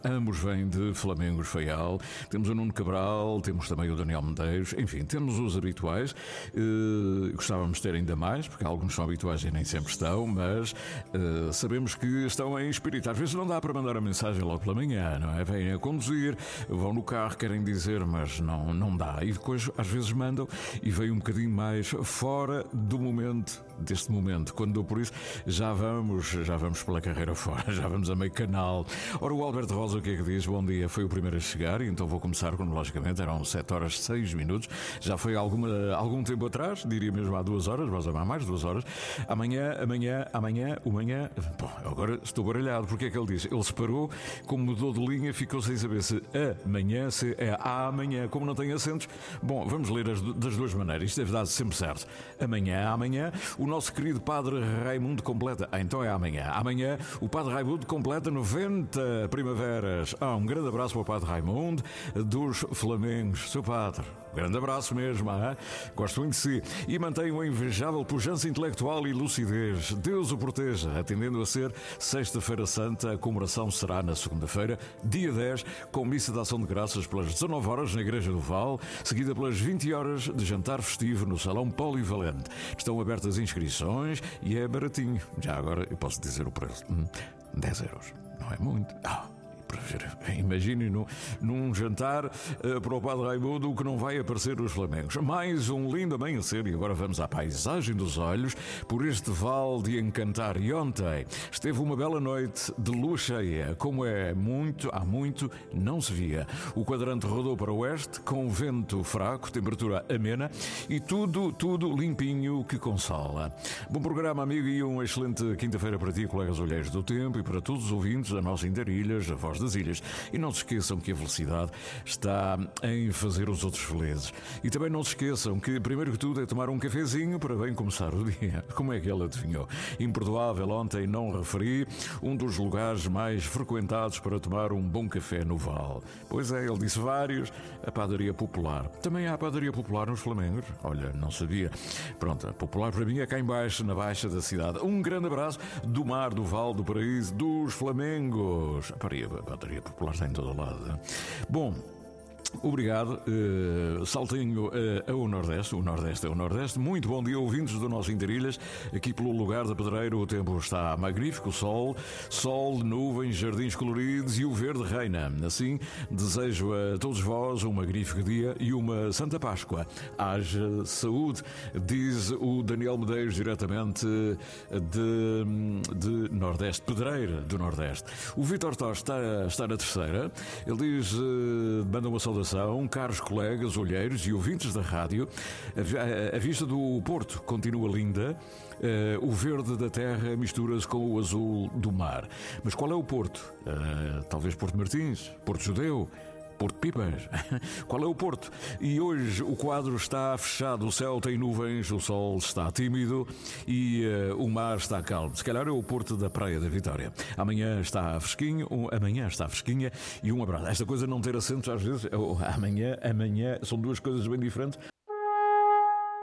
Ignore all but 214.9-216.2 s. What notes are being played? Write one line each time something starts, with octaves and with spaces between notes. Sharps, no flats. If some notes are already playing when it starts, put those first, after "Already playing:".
G#4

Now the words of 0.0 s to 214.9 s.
Ambos vêm de Flamengos Feial. Temos o Nuno Cabral, temos também o Daniel Medeiros. Enfim, temos os habituais. Uh, gostávamos de ter ainda mais, porque alguns são habituais e nem sempre estão, mas uh, sabemos que estão em espírito. Vezes não dá para mandar a mensagem logo pela manhã, não é? Vêm a conduzir, vão no carro, querem dizer, mas não, não dá. E depois, às vezes, mandam e vem um bocadinho mais fora do momento, deste momento. Quando dou por isso, já vamos, já vamos pela carreira fora, já vamos a meio canal. Ora, o Alberto Rosa, o que é que diz? Bom dia, foi o primeiro a chegar, então vou começar cronologicamente. Eram 7 horas 6 minutos. Já foi alguma, algum tempo atrás, diria mesmo há duas horas, mas há mais duas horas. Amanhã, amanhã, amanhã, amanhã. Bom, agora estou baralhado, porque é que ele diz? Ele separou, como mudou de linha, ficou sem saber se amanhã, se é amanhã, como não tem acentos. Bom, vamos ler as, das duas maneiras, isto deve dar sempre certo. Amanhã, amanhã, o nosso querido Padre Raimundo completa. Ah, então é amanhã. Amanhã, o Padre Raimundo completa 90 primaveras. Ah, um grande abraço para o Padre Raimundo dos Flamengos. Seu Padre, grande abraço mesmo, ah? gosto muito de si. E mantém uma invejável pujança intelectual e lucidez. Deus o proteja, atendendo a ser Sexta-feira Santa, a comemoração será na segunda-feira, dia 10, com missa de ação de graças pelas 19 horas na Igreja do Val, seguida pelas 20 horas de jantar festivo no Salão Polivalente. Estão abertas inscrições e é baratinho. Já agora eu posso dizer o preço: hum, 10 euros. Não é muito. Ah. Imagine num, num jantar uh, para o Padre Raimundo que não vai aparecer nos Flamengos. Mais um lindo amanhecer e agora vamos à paisagem dos olhos por este vale de encantar. E ontem esteve uma bela noite de lua cheia, como é muito, há muito, não se via. O quadrante rodou para o oeste com vento fraco, temperatura amena e tudo, tudo limpinho que consola. Bom programa, amigo, e uma excelente quinta-feira para ti, colegas olheiros do tempo e para todos os ouvintes da nossa Interilhas, a voz das ilhas. E não se esqueçam que a velocidade está em fazer os outros felizes. E também não se esqueçam que, primeiro que tudo, é tomar um cafezinho para bem começar o dia. Como é que ele adivinhou? Imperdoável, ontem não referi um dos lugares mais frequentados para tomar um bom café no Val. Pois é, ele disse vários, a padaria popular. Também há a padaria popular nos Flamengos? Olha, não sabia. Pronto, a popular para mim é cá embaixo, na baixa da cidade. Um grande abraço do mar, do Val, do Paraíso, dos Flamengos. A padaria popular está em todo lado. Bom, Obrigado. Uh, saltinho uh, ao Nordeste. O Nordeste é o Nordeste. Muito bom dia, ouvintes do nosso Interilhas. Aqui pelo lugar da Pedreira o tempo está magnífico. Sol, sol, nuvens, jardins coloridos e o verde reina. Assim, desejo a todos vós um magnífico dia e uma Santa Páscoa. Haja saúde, diz o Daniel Medeiros, diretamente de, de Nordeste, Pedreira do Nordeste. O Vitor Tosh está, está na terceira. Ele diz: uh, manda uma saudação caros colegas, olheiros e ouvintes da rádio. A, vista do Porto continua linda. Uh, o verde da terra mistura-se com o azul do mar. Mas qual é o Porto? Uh, talvez Porto Martins, Porto Judeu, Porto Pipas. Qual é o Porto? E hoje o quadro está fechado, o céu tem nuvens, o sol está tímido e uh, o mar está calmo. Se calhar é o Porto da Praia da Vitória. Amanhã está fresquinho, um, amanhã está fresquinha e um abraço. Esta coisa não ter acentos às vezes, oh, amanhã, amanhã, são duas coisas bem diferentes,